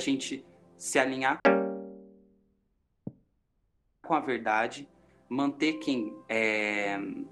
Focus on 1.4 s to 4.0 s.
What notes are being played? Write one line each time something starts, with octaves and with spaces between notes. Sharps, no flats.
G3 A#3 C#4